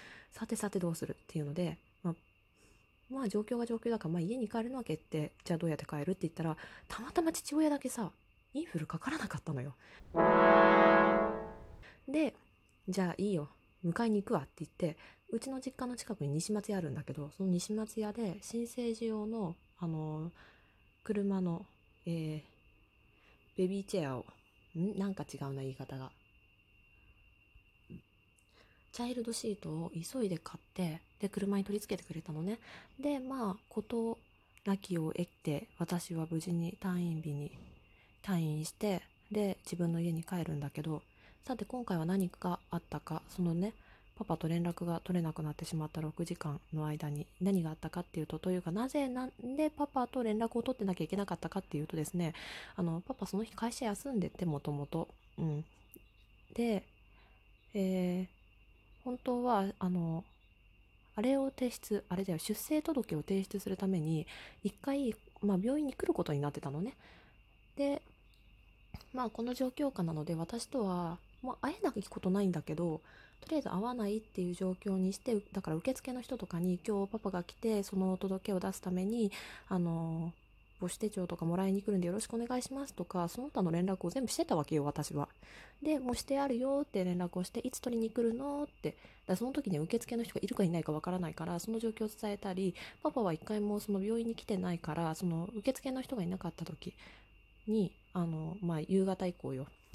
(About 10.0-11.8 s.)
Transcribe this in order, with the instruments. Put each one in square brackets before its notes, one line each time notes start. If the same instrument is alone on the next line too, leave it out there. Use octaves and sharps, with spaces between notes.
[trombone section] E3 F#3 G#3 A3 E4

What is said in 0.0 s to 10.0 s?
さてさてどうするっていうので、まあ、まあ状況が状況だから、まあ家に帰るのは決定。じゃあどうやって帰るって言ったら、たまたま父親だけさ、インフルかからなかったのよ。